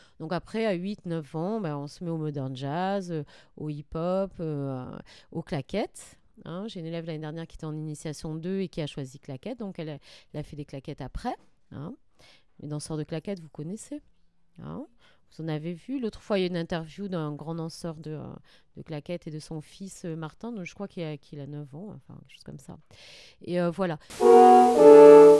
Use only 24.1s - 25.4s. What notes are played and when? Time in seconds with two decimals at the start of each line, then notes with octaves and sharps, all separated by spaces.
24.21 B3 F#4 G#4 A#4
24.76 E3 D4 G#4 A4 D5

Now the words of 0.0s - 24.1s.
Donc après, à 8-9 ans, ben, on se met au modern jazz, euh, au hip-hop, euh, aux claquettes. Hein. J'ai une élève l'année dernière qui était en initiation 2 et qui a choisi claquettes, donc elle a, fait des claquettes après. Hein. Les danseurs de claquettes, vous connaissez. Hein vous en avez vu. L'autre fois, il y a une interview d'un grand danseur de, euh, de claquettes et de son fils euh, Martin, donc je crois qu'il a, a 9 ans, enfin quelque chose comme ça. Et euh, voilà.